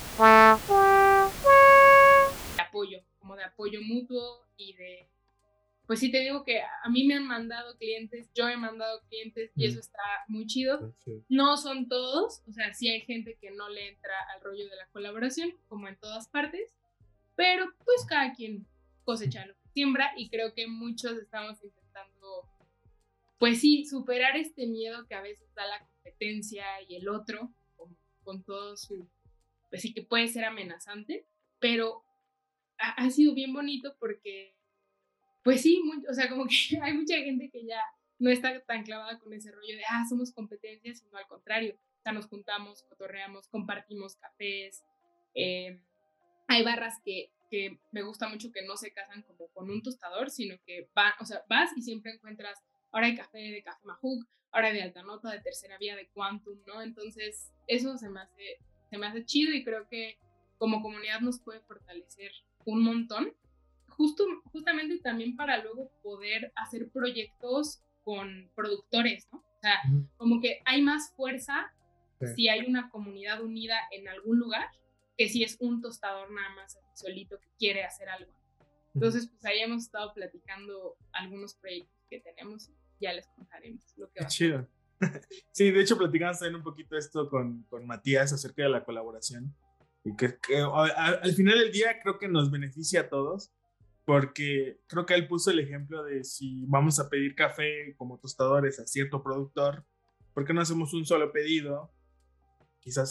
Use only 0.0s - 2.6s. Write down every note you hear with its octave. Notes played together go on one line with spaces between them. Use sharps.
A3
G4
C#5